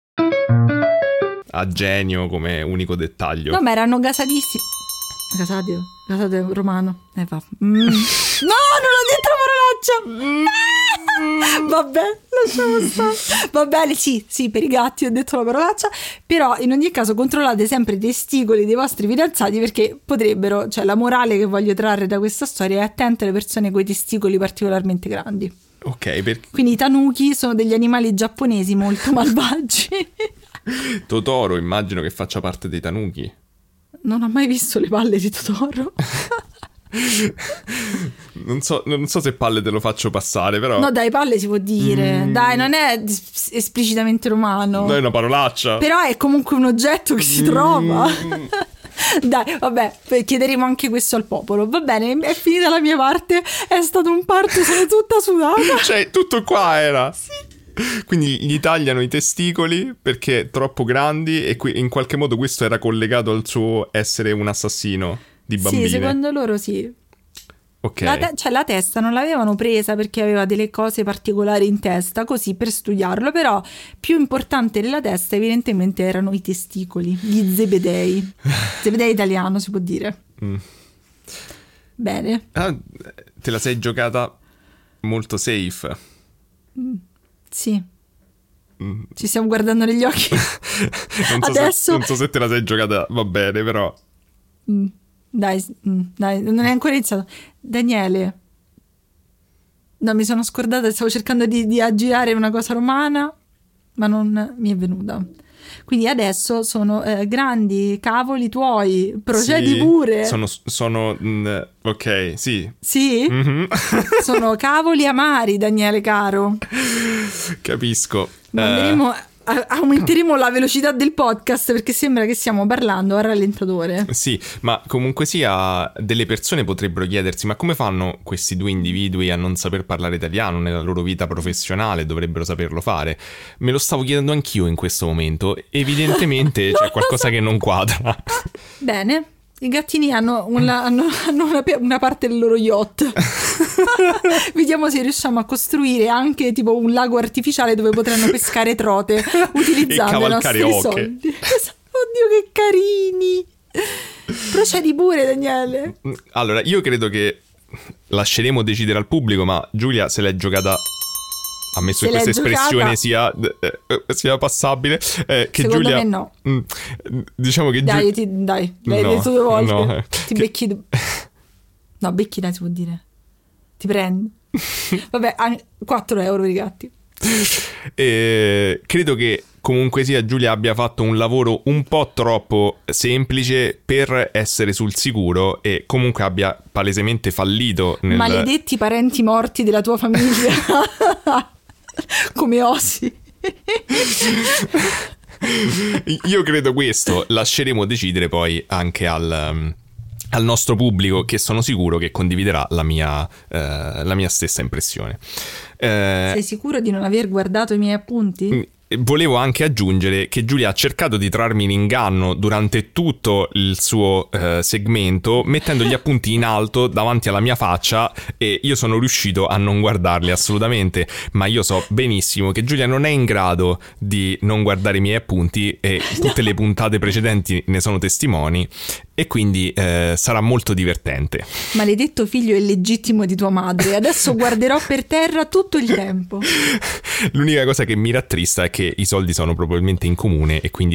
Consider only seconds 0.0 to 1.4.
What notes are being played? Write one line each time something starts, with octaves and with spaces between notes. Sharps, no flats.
E4
C#5
A#2
D4
E5
C#5
G4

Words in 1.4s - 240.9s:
a genio come unico dettaglio. No, ma erano gasatissimi. Gasati, gasate romano. Eh, va. Mm. no, non ho detto la parolaccia! Vabbè, lasciamo stare. Va bene, sì, sì, per i gatti ho detto la parolaccia, però in ogni caso controllate sempre i testicoli dei vostri fidanzati perché potrebbero, cioè la morale che voglio trarre da questa storia è attente alle persone con i testicoli particolarmente grandi. Ok, per... Quindi i tanuki sono degli animali giapponesi molto malvagi. Totoro immagino che faccia parte dei tanuki. Non ho mai visto le palle di Totoro. non, so, non so se palle te lo faccio passare, però... No, dai, palle si può dire. Mm. Dai, non è esplicitamente romano. Dai, è una parolaccia. Però è comunque un oggetto che si mm. trova. Dai, vabbè, chiederemo anche questo al popolo. Va bene, è finita la mia parte. È stato un parto, sono tutta sudata. Cioè, tutto qua era. Sì. Quindi gli tagliano i testicoli perché troppo grandi e in qualche modo questo era collegato al suo essere un assassino di bambini. Sì, secondo loro sì. Ok. La te- cioè la testa non l'avevano presa perché aveva delle cose particolari in testa, così per studiarlo, però più importante della testa evidentemente erano i testicoli, gli zebedei. zebedei italiano si può dire. Mm. Bene. Ah, te la sei giocata molto safe. Mm. Sì. Mm. Ci stiamo guardando negli occhi. non, so Adesso... se, non so se te la sei giocata, va bene, però. Mm. Dai, mm, dai, non è ancora iniziato. Daniele. No, mi sono scordata, stavo cercando di, di aggirare una cosa romana, ma non mi è venuta. Quindi adesso sono eh, grandi cavoli tuoi, procedi sì, pure. Sono, sono mh, ok, sì. Sì? Mm-hmm. sono cavoli amari, Daniele caro. Capisco. Manderemo eh aumenteremo la velocità del podcast perché sembra che stiamo parlando a rallentatore. Sì, ma comunque sia, delle persone potrebbero chiedersi: ma come fanno questi due individui a non saper parlare italiano nella loro vita professionale? Dovrebbero saperlo fare. Me lo stavo chiedendo anch'io in questo momento. Evidentemente c'è qualcosa che non quadra. Bene. I gattini hanno una, hanno, hanno una, una parte del loro yacht. Vediamo se riusciamo a costruire anche tipo un lago artificiale dove potranno pescare trote utilizzando i nostri oche. soldi. Oddio, che carini! Procedi pure, Daniele. Allora, io credo che lasceremo decidere al pubblico, ma Giulia se l'è giocata ammesso che questa espressione sia, eh, eh, sia, passabile, eh, che Secondo Giulia... no. Mm, diciamo che... Dai, ti, dai, l'hai no, detto due volte. No, eh, ti che... becchi... No, becchi dai si può dire. Ti prendi. Vabbè, 4 euro i gatti. E credo che comunque sia Giulia abbia fatto un lavoro un po' troppo semplice per essere sul sicuro e comunque abbia palesemente fallito nel... Maledetti parenti morti della tua famiglia. come osi. Io credo questo, lasceremo decidere poi anche al, um, al nostro pubblico che sono sicuro che condividerà la mia, uh, la mia stessa impressione. Uh, Sei sicuro di non aver guardato i miei appunti? Volevo anche aggiungere che Giulia ha cercato di trarmi in inganno durante tutto il suo eh, segmento mettendo gli appunti in alto davanti alla mia faccia e io sono riuscito a non guardarli assolutamente. Ma io so benissimo che Giulia non è in grado di non guardare i miei appunti e tutte le puntate precedenti ne sono testimoni e quindi eh, sarà molto divertente. Maledetto figlio illegittimo di tua madre, adesso guarderò per terra tutto il tempo. L'unica cosa che mi rattrista è che i soldi sono probabilmente in comune e quindi